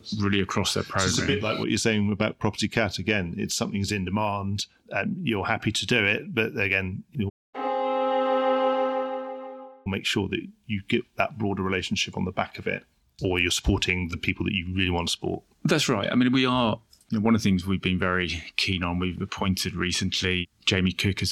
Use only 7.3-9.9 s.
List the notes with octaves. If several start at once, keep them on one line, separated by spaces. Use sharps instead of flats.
C4 G#4